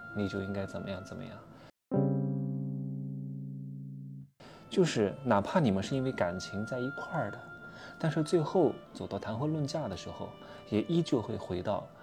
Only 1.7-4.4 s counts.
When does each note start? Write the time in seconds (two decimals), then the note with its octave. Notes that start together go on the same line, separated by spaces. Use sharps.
1.92 C#3 G3 C4